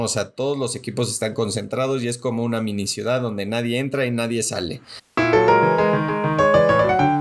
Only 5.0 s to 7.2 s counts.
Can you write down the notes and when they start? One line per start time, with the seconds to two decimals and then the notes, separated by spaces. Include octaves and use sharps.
5.17 A#2 E4
5.33 F#3 A4
5.48 G#3 A#4
5.63 E3
5.78 G#3
5.93 D#3
6.08 G#3
6.24 D#3
6.39 G#3 C#5
6.54 E3 D5
6.69 A2 C#5
6.79 D5
6.84 F#3
6.89 F#5
6.99 D3 G5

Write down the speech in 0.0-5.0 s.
O sea, todos los equipos están concentrados y es como una mini ciudad donde nadie entra y nadie sale.